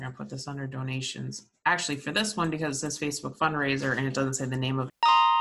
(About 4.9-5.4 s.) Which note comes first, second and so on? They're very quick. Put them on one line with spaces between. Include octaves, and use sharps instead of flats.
A#5 D#6 C6